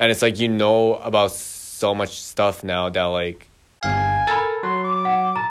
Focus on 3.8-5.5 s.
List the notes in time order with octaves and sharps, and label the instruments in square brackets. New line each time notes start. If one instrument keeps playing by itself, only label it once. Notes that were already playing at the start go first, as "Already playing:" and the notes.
[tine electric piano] G1 F5 [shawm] G#5
[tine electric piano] A4 A#4 [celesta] B5 A6
[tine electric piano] F#3 [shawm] C6
[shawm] D6
[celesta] F#5
[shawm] A5 [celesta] A#5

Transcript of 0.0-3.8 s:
And it's like you know about so much stuff now that like